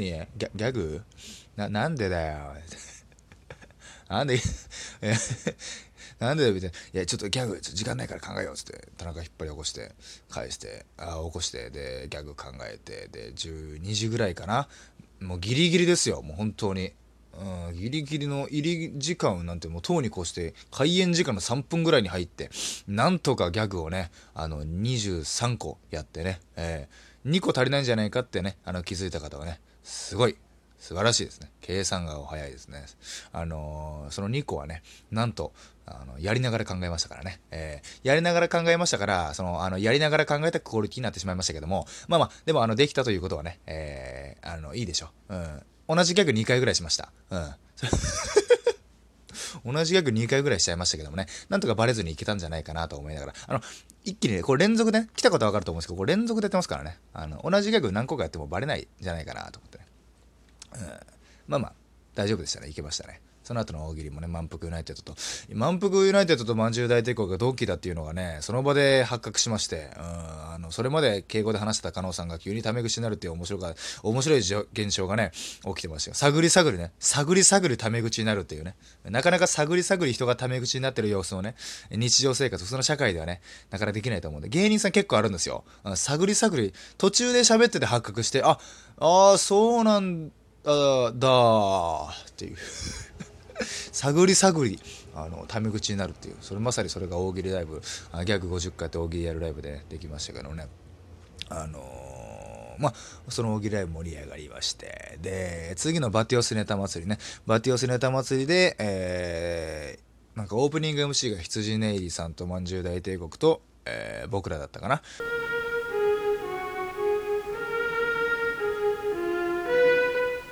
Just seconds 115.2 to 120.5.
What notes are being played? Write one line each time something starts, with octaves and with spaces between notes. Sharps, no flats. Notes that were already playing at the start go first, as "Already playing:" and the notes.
Already playing: A#4
G#4
F#4
G#4
A#4
G#4
F4
B4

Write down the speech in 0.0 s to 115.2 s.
ギャギャグ？な、なんでだよ。なんで、なんでみたいな。いや、ちょっとギャグ、時間ないから考えよう。つって、田中引っ張り起こして、返して、あ起こして、で、ギャグ考えて、で、12時ぐらいかな。もうギリギリですよ、もう本当に。うん、ギリギリの入り時間なんてもうとうに越して、開演時間の3分ぐらいに入って、なんとかギャグをね、あの、23個やってね、えー2個足りないんじゃないかってね、あの、気づいた方はね、すごい、素晴らしいですね。計算がお早いですね。あのーその2個はね、なんと、あの、やりながら考えましたからね。えーやりながら考えましたから、その、あの、やりながら考えたクオリティになってしまいましたけども、まあまあ、でもあの、できたということはね、えーあの、いいでしょう。うん。同じギャグ2回ぐらいしました。うん。同じギャグ2回ぐらいしちゃいましたけどもね、なんとかバレずにいけたんじゃないかなと思いながら、あの、一気にね、これ連続でね、来たことわかると思うんですけど、これ連続でやってますからね、あの、同じギャグ何個かやってもバレないんじゃないかなと思ってね。まあまあ、大丈夫でしたね。いけましたね。その後の大喜利もね、満腹ユナイテッドと、満腹ユナイテッドとまんじゅう大帝国が同期だっていうのがね、その場で発覚しまして、うん、あの、それまで敬語で話してた加納さんが急にタメ口になるっていう面白か、面白い現象がね、起きてましたよ。探り探りね、探り探りタメ口になるっていうね、なかなか探り探り人がタメ口になってる様子をね、日常生活、普通の社会ではね、なかなかできないと思うんで、芸人さん結構あるんですよ。探り探り、途中で喋ってて発覚して、あ、ああ、そうなんだあだーっていう探り探り、あの、タメ口になるっていう、それまさにそれが大喜利ライブ、あギャグ50回って大喜利やるライブで、ね、できましたけどね。あのー、まあ、その大喜利ライブ盛り上がりまして、で、次のバティオスネタ祭りね、バティオスネタ祭りで、えー、なんかオープニング MC が羊ネイリさんとまんじゅう大帝国と、えー、僕らだったかな。